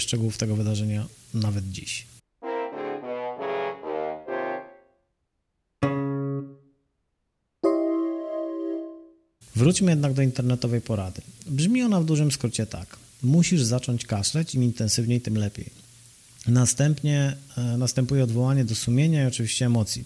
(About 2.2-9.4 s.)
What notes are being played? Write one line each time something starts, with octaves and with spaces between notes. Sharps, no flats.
A#3 C4 E4
A2 D3 A3 C4 F#4 G#4
B2
A2 C#3 E3 F#3 G3 G#4
D#2
D#2 C3 F4 G4 C5 C#5
C#3
E4 G4 C#5 D#5 E5 C6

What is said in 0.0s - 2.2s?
szczegółów tego wydarzenia nawet dziś.